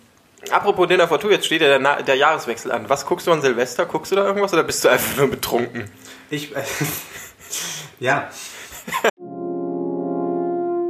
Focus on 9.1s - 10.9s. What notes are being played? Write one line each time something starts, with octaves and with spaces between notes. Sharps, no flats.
C3 F3 G#3 C#4 F4
F4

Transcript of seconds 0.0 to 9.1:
Apropos Dinner for Two, jetzt steht ja der, Na- der Jahreswechsel an. Was guckst du an Silvester? Guckst du da irgendwas oder bist du einfach nur betrunken? Ich, äh, ja.